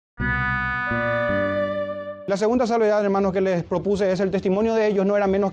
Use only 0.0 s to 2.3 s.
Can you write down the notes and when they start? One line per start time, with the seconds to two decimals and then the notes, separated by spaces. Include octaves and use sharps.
0.20 C2 B2 B3
0.91 A#2 D5
1.29 G2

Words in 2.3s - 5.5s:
la segunda salvedad, hermanos, que les propuse es el testimonio de ellos no era menos